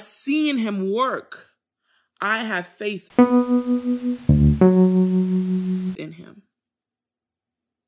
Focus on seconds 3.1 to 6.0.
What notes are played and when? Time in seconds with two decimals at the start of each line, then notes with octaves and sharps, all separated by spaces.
3.19 B3
4.29 D2
4.61 F#3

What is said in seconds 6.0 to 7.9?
in him.